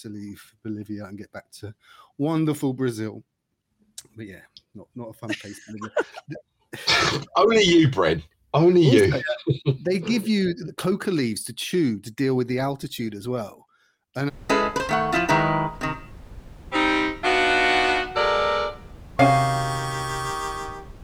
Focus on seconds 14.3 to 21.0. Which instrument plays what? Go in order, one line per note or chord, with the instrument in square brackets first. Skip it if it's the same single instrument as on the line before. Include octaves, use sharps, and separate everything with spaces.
[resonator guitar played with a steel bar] G#3 C#4 E4 G#4 A4 B4
B4 C5
D#3 A3 F#5
F3 C4 E4 F4
D#3 F#3 G#3 E4 B4 A#5
C3 D#3
[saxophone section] G3 C4 D#4
B3 D4 D#4 F4 F#4
B2 F#3 G#3 A4 A#4 D5
[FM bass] C3 [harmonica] D#3 G4 C#6 [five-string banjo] C#4 F#4 G#5 [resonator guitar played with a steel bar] F5